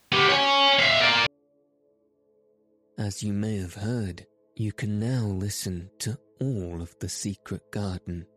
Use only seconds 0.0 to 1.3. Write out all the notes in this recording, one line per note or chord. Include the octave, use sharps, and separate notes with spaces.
B3 G4
C#5 G#5
E5 F5
A#4 D5